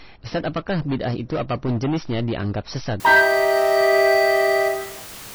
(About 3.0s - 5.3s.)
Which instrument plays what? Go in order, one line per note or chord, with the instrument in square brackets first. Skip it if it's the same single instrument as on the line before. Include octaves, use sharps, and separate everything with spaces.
[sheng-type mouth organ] G4 D#5 E5 [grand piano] A#5 G6 B6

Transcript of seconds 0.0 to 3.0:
Ustaz apakah bid'ah itu apa pun jenisnya dianggap sesat?